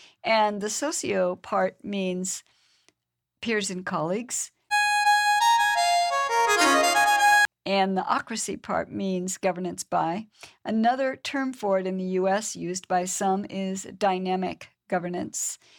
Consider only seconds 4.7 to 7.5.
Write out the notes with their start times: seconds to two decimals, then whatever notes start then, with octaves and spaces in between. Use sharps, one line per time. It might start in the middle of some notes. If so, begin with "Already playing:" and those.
Already playing: G#5
5.05 G#5
5.41 A#5
5.58 G#5
5.76 F5
6.11 C#5
6.29 A#4
6.47 G#4
6.57 D#4 F4
6.64 C#4
6.74 D#5
6.83 F5
6.95 G#5
7.06 G#5
7.18 G#5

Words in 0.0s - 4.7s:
And the socio part means peers and colleagues